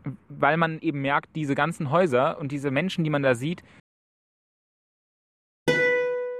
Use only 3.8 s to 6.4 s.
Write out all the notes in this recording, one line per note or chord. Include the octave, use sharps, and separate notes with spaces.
B4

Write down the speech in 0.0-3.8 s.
weil man eben merkt, diese ganzen Häuser und diese Menschen, die man da sieht,